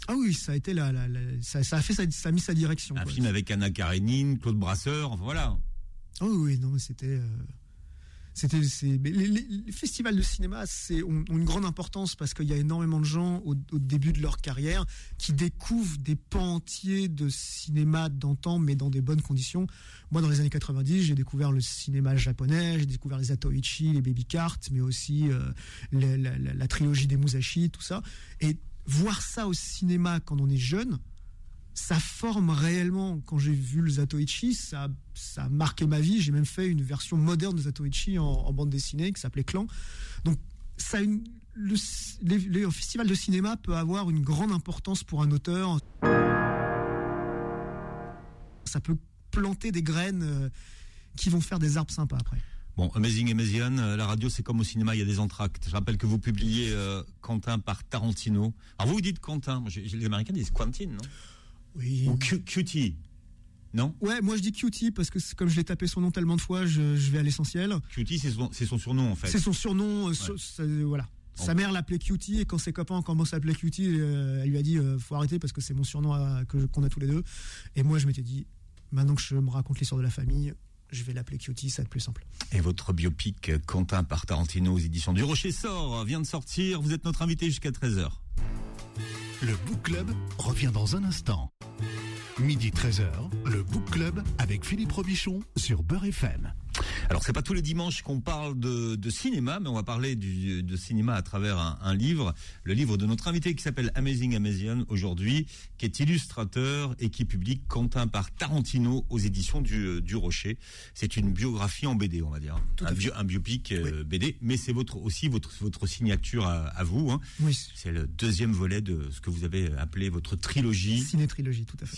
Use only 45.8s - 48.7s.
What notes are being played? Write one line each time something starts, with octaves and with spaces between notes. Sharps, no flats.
B1 G2 A#2 D#3 D#6 G#6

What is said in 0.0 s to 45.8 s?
Ah oui, ça a été la, la- la- ça, ça a fait ça a mis sa direction. Un quoi. film avec Anna Karenine, Claude Brasseur, enfin voilà. Ah oui, oui, non, mais c'était. euh, C'était, les, festivals de cinéma c'est, ont, une grande importance parce qu'il y a énormément de gens au, début de leur carrière qui découvrent des pans entiers de cinéma d'antan, mais dans des bonnes conditions. Moi, dans les années 90, j'ai découvert le cinéma japonais, j'ai découvert les Atoichi, les Baby Cart, mais aussi euh, la- la trilogie des Musashi, tout ça. Et voir ça au cinéma quand on est jeune, ça forme réellement. Quand j'ai vu le Zatoichi, ça, ça a marqué ma vie. J'ai même fait une version moderne de Zatoichi en, en bande dessinée qui s'appelait Clan. Donc, ça a une, le, les, les festivals de cinéma peut avoir une grande importance pour un auteur.